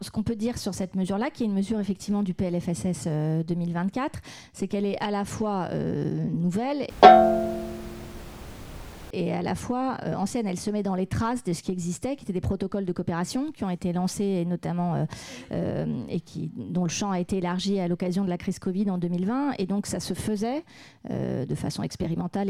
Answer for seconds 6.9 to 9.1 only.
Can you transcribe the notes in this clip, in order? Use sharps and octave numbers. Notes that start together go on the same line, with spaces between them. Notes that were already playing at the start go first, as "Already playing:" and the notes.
F3 A3 F#5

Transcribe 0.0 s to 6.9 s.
ce qu'on peut dire sur cette mesure-là, qui est une mesure effectivement du PLFSS euh, 2024, c'est qu'elle est à la fois euh, nouvelle